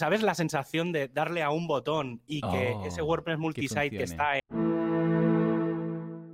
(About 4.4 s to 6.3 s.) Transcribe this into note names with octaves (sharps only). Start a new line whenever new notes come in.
E3 A3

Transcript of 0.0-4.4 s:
¿sabes la sensación de darle a un botón y que oh, ese WordPress multisite que, está